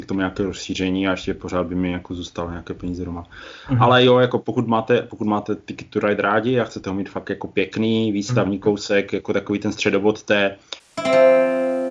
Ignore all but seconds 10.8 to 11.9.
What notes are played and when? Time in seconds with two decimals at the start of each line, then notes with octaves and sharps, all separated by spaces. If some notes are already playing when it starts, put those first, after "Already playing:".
10.97 E4
11.05 C4
11.13 F3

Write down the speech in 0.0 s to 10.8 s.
tomu nějaké rozšíření a ještě pořád by mi jako zůstalo nějaké peníze doma. Mm-hmm. Ale jo, jako pokud máte, pokud máte Ticket to Ride rádi a chcete ho mít fakt jako pěkný, výstavní mm-hmm. kousek, jako takový ten středobod té,